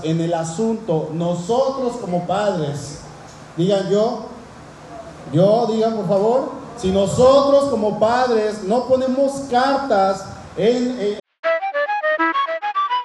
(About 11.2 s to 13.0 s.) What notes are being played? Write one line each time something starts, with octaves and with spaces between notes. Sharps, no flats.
E5
G5
D5
G#5
D#5
E4
C#6
E5
G#5
D6
B5